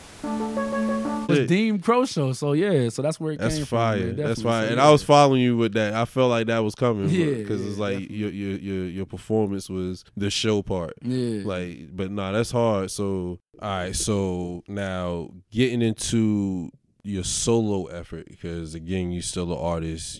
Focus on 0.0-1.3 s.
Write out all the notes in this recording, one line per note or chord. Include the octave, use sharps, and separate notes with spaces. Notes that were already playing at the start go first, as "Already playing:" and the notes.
A3 D4
A4
C#5
A3 C#5
C#5
D4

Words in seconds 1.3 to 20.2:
was deemed Croshow. So yeah, so that's where it That's came fire. from. man, That's fire. So, and. I was following you with that. I felt like that was coming. Yeah, because it's like your, your your your performance was the show part. yeah, Like, but nah, that's hard. So, all right. So now getting into your solo effort because again, you still an artist.